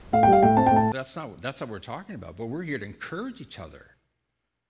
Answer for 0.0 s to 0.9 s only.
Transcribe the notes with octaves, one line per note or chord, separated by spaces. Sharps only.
A2 F5
G5
G3
F5
A2 G5
C4 A5
A2 G5
A5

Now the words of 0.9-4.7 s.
That's not that's what we're talking about. But we're here to encourage each other